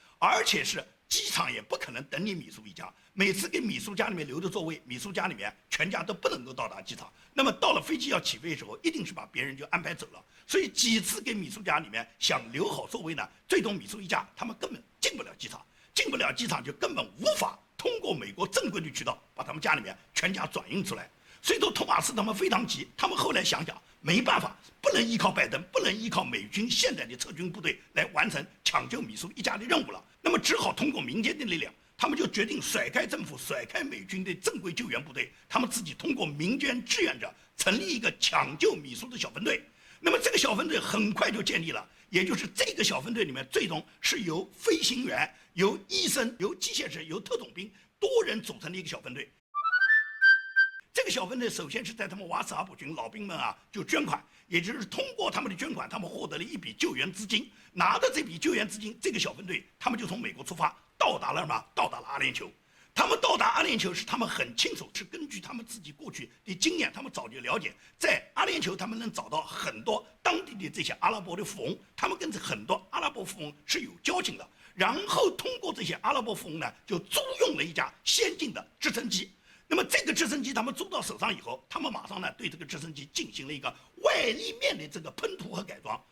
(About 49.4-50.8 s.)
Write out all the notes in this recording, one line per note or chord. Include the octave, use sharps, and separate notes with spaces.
D6
E6
F#6
G6
A6
G6
G6